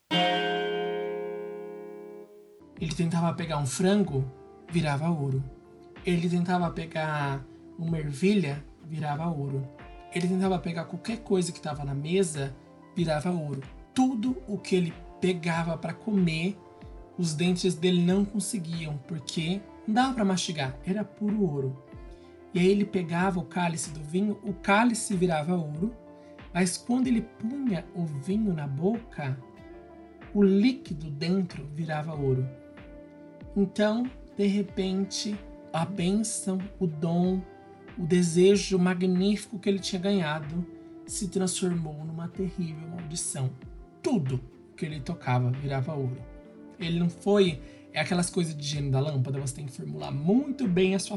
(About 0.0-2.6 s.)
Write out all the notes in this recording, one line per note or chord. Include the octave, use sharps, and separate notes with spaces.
F3 G#3 D#4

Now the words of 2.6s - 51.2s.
Ele tentava pegar um frango, virava ouro. Ele tentava pegar uma ervilha, virava ouro. Ele tentava pegar qualquer coisa que estava na mesa, virava ouro. Tudo o que ele pegava para comer, os dentes dele não conseguiam, porque não dava para mastigar, era puro ouro. E aí ele pegava o cálice do vinho, o cálice virava ouro, mas quando ele punha o vinho na boca, o líquido dentro virava ouro. Então, de repente, a bênção, o dom, o desejo magnífico que ele tinha ganhado se transformou numa terrível maldição. Tudo que ele tocava virava ouro. Ele não foi. É aquelas coisas de gênio da lâmpada, você tem que formular muito bem a sua